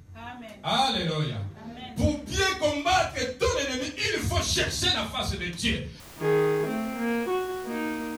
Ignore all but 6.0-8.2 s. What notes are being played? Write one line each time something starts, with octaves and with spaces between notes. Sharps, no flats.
D#3 G#4
A3 C4
A#3
F#4
A#3 D#4